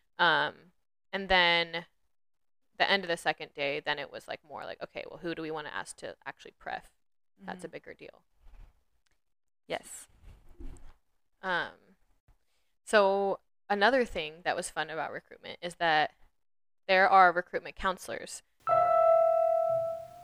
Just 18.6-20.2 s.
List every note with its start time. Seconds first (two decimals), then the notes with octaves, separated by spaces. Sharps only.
18.67 E5 F5 E6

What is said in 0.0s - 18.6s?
Um, and then the end of the second day, then it was like more like, okay, well, who do we want to ask to actually pref? That's a Mhm. bigger deal. yes. Um, so another thing that was fun about recruitment is that there are recruitment counselors.